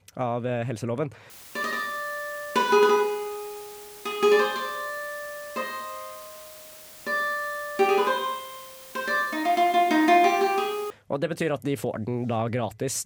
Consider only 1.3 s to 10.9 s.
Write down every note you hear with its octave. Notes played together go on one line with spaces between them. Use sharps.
D5
D#5
D5
B4
G#4
B4
G#4
G#4
G#4
D5
C5
D5
C5 D#5
D5
G4
G#4
B4
C5
C5
D5
D#4
F4
F4
F4
D#4
F4
G4
G4
G#4